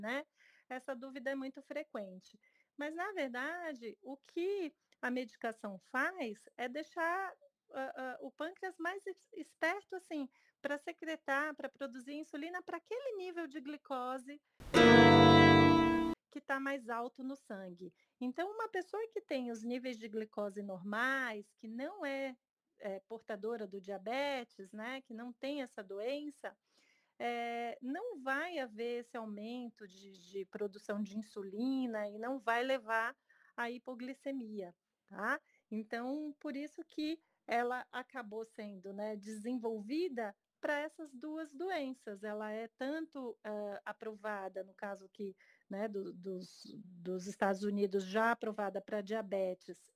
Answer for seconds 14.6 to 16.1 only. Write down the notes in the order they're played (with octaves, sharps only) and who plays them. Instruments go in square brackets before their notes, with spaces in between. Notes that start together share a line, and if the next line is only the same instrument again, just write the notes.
[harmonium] G2 D3 [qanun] A#3 B3 D4 [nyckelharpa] E4